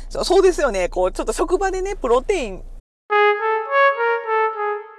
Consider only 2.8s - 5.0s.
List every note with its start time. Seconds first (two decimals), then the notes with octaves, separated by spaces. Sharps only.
3.11 G#4
3.40 A4
3.68 C#5
3.97 A#4
4.26 A4
4.56 G#4